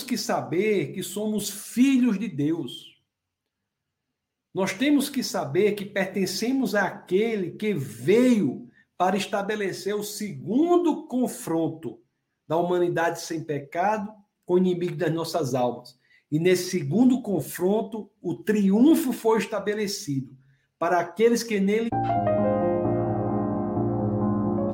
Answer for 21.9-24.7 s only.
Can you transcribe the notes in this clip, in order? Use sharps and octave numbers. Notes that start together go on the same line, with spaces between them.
A#1 G5
F5
G#2
D#5
G#3
C5
F3 C5
A#1
G#2
G#3
F3
A#1
G#2
G#3
F3
C#5